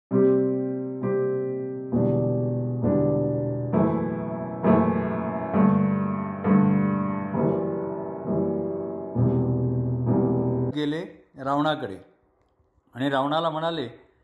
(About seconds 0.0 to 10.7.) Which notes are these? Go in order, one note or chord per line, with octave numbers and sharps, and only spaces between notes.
C3 G3 C4 G4
C3 G3 C4 G4
E1 E2 D3 G3 D4
E1 E2 D3 G3 D4
F#1 F#2 E3 A3 E4
F#1 F#2 E3 A3 E4
G2 D3 A3
G2 D3 A3
F#1 F#2 E3 G3
F#1 F#2 E3 G3
E1 E2 C3 G3
E1 E2 C3 G3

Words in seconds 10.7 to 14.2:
गेले रावणाकडे. आणि रावणाला म्हणाले